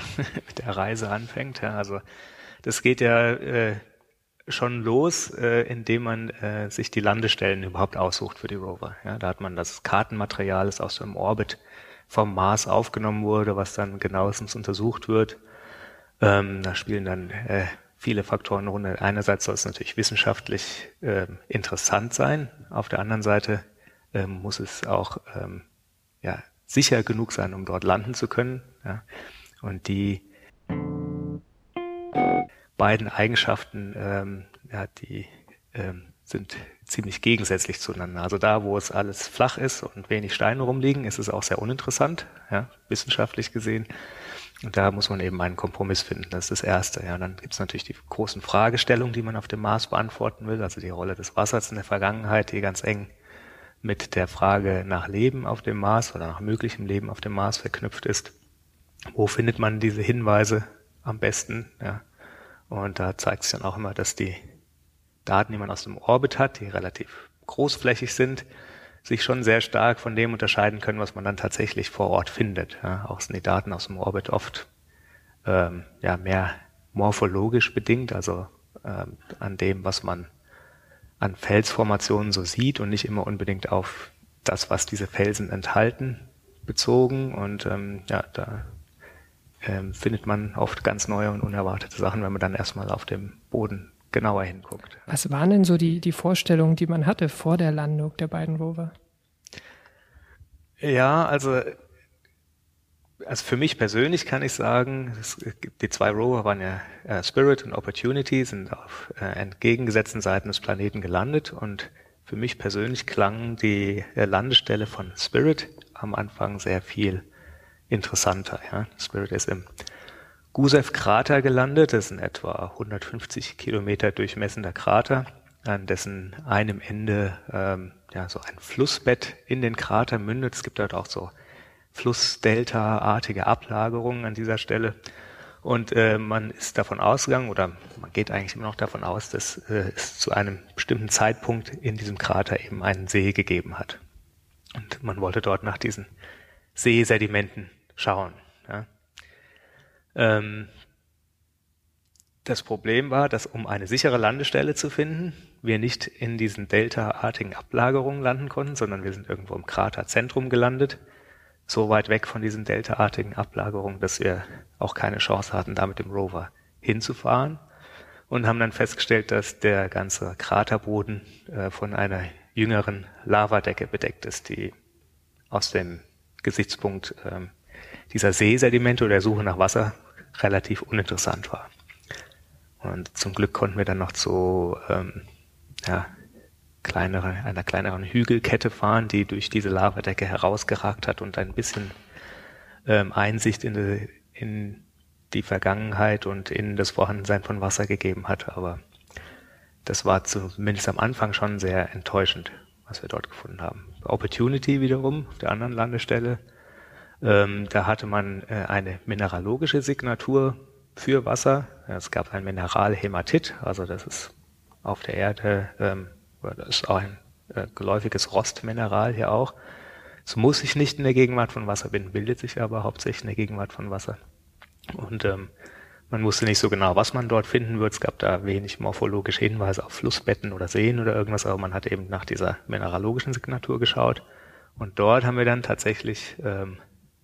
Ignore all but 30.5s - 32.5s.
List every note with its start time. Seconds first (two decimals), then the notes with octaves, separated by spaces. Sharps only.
30.70 F2 B2 D3
31.77 F4
32.15 F1 D3 B3 F#5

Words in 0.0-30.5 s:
mit der Reise anfängt. Ja, also das geht ja äh, schon los, äh, indem man äh, sich die Landestellen überhaupt aussucht für die Rover. Ja, da hat man das Kartenmaterial, das aus dem Orbit vom Mars aufgenommen wurde, was dann genauestens untersucht wird. Ähm, da spielen dann äh, viele Faktoren eine Runde. Einerseits soll es natürlich wissenschaftlich äh, interessant sein, auf der anderen Seite ähm, muss es auch ähm, ja, sicher genug sein, um dort landen zu können. Ja. Und die